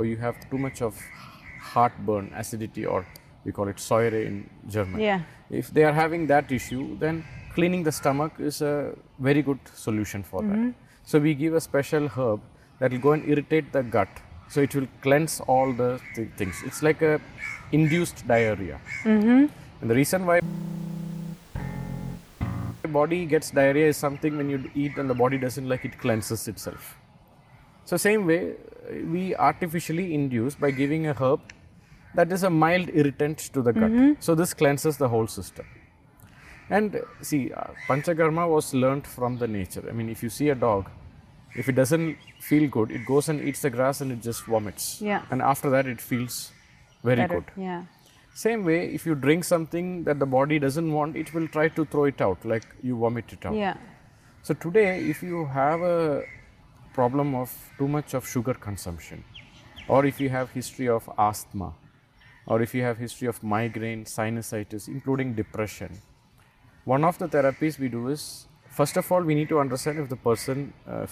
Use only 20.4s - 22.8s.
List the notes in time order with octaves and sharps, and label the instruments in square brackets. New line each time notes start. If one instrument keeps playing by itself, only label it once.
[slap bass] E3 G3
F1 C#3
A#1 F#2 A#2 F#3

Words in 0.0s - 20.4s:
you have too much of heartburn, acidity, or we call it Säure in German. Yeah. If they are having that issue, then cleaning the stomach is a very good solution for that. Mm-hmm. So we give a special herb that will go and irritate the gut. So it will cleanse all the th- things. It's like a induced diarrhea. Mm-hmm. And the reason why